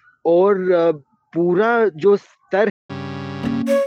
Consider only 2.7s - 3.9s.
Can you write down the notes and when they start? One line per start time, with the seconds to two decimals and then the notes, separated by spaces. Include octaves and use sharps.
2.90 G2 C#3
3.43 A#3 C#4
3.68 C#5